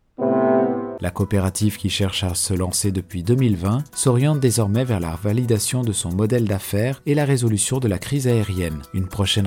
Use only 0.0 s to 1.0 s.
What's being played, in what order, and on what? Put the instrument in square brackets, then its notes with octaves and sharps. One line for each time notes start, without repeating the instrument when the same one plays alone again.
[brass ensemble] A2 C3 B3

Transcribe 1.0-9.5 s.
La coopérative qui cherche à se lancer depuis 2020 s'oriente désormais vers la validation de son modèle d'affaires et la résolution de la crise aérienne. Une prochaine